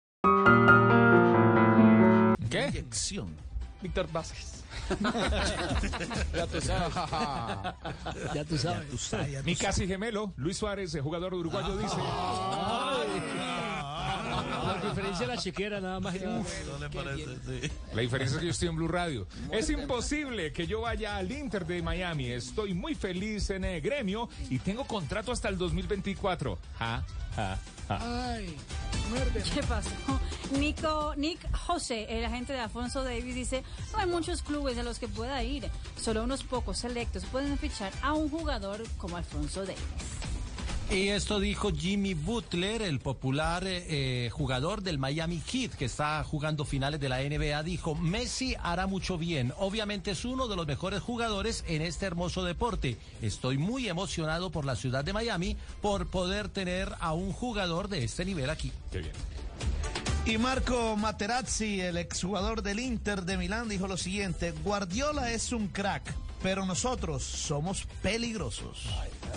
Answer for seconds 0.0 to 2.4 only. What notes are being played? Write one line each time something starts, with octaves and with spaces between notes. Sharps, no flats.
G3 C#6 D#6
A#2 D#6 F6
A#2 D#6 F6
A#3
F3
A2
A2
A3
F#3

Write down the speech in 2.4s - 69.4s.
¿Qué? Inyección. Víctor Vázquez. Ya tú sabes. Ya tú sabes. Mi casi gemelo, Luis Suárez, el jugador uruguayo, dice. La diferencia de la chequera nada más. y nada menos. No le parece, sí. La diferencia es que yo estoy en Blue Radio. Es imposible que yo vaya al Inter de Miami. Estoy muy feliz en el gremio y tengo contrato hasta el 2024. Ja, ja, ja. Ay, ¿Qué pasó? Nico, Nick José, el agente de Alfonso Davis, dice, no hay muchos clubes a los que pueda ir. Solo unos pocos selectos pueden fichar a un jugador como Alfonso Davis. Y esto dijo Jimmy Butler, el popular eh, jugador del Miami Heat, que está jugando finales de la NBA. Dijo, Messi hará mucho bien. Obviamente es uno de los mejores jugadores en este hermoso deporte. Estoy muy emocionado por la ciudad de Miami por poder tener a un jugador de este nivel aquí. Qué bien. Y Marco Materazzi, el exjugador del Inter de Milán, dijo lo siguiente, Guardiola es un crack, pero nosotros somos peligrosos.